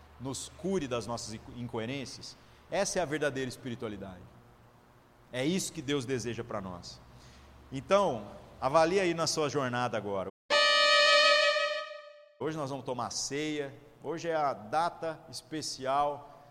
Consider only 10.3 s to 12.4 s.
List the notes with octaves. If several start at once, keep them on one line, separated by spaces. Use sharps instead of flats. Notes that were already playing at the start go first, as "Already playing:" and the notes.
D5 D#5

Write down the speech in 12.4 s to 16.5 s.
Hoje nós vamos tomar ceia. Hoje é a data especial